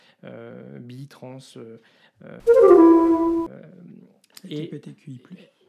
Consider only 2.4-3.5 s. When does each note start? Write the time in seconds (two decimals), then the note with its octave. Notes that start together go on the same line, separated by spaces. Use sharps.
2.47 A#4
2.54 C5
2.62 G4
2.69 F4
2.76 E4